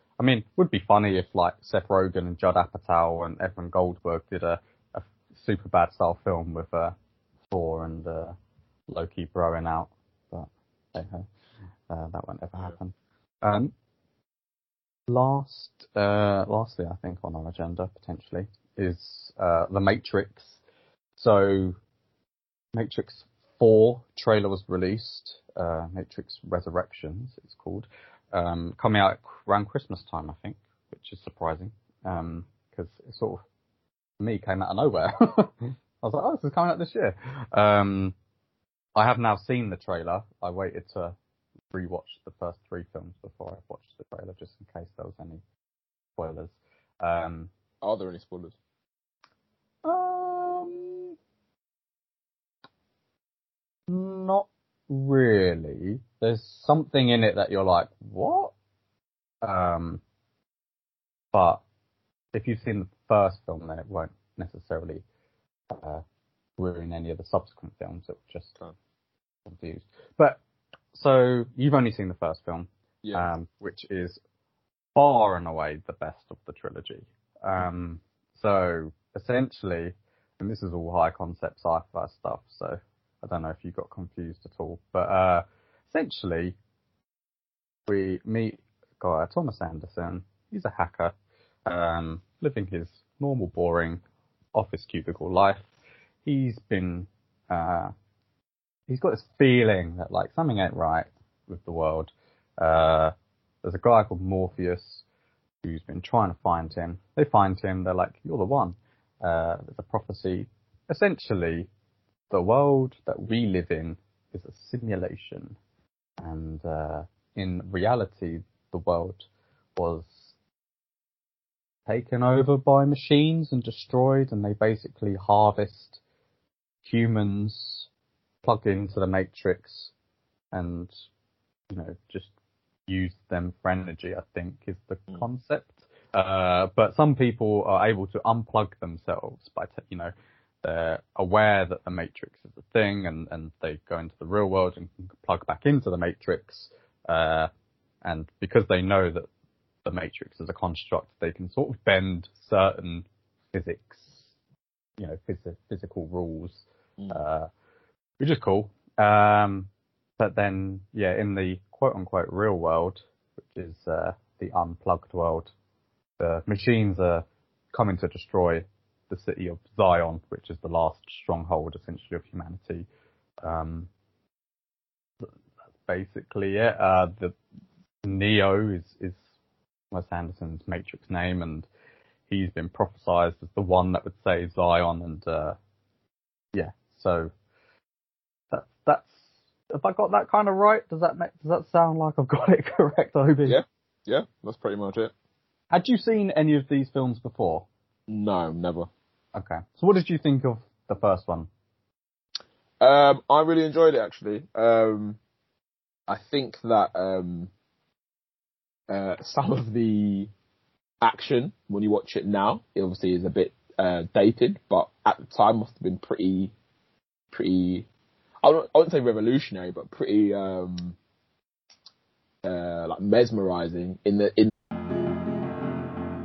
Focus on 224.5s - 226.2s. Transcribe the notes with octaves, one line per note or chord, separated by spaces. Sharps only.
F2
C3 F3 G#3
F2
C3 F3 G#3
G1
F2 C3
G1
F2 C3